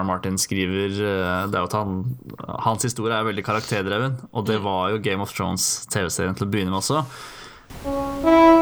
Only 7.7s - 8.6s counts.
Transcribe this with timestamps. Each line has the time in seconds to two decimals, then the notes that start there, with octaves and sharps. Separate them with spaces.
7.85 C#4
8.24 E4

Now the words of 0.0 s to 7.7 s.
R. Martin skriver Det er jo at han Hans historie er veldig karakterdreven, og det var jo Game of Thrones TV-serien til å begynne med også.